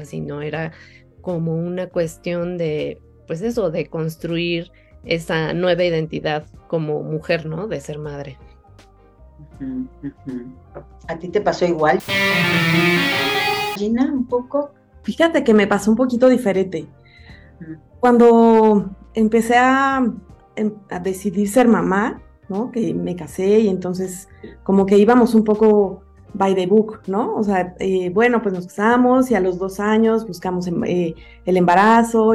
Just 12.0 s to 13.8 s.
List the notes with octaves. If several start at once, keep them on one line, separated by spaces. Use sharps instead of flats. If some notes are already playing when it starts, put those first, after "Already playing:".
G3
F3
F3
E3
F3
C#4
G4
G#4
G4
G#4
G#4